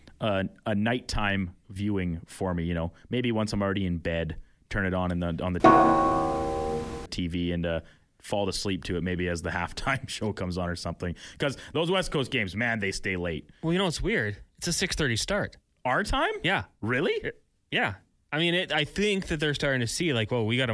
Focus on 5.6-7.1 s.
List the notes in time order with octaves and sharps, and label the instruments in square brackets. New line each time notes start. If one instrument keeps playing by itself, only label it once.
[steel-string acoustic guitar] D#2 [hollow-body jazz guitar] A#3 C4 D#5 [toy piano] E4 E5 C#6 [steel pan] F#5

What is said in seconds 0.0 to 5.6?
a a nighttime viewing for me. You know, maybe once I'm already in bed, turn it on in the on the